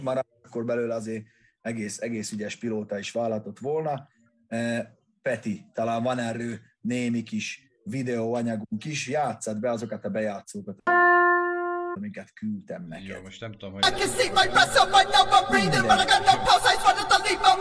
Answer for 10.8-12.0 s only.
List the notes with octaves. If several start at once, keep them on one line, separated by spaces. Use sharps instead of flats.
F4